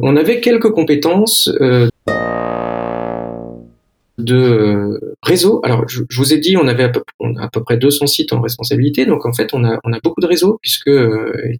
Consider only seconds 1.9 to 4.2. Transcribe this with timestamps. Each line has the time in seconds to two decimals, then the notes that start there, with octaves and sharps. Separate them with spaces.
2.08 A#1 D#5